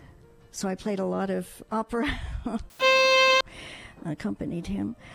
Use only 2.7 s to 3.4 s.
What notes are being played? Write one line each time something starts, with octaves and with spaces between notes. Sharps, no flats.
C5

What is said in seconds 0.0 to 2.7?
so I played a lot of opera,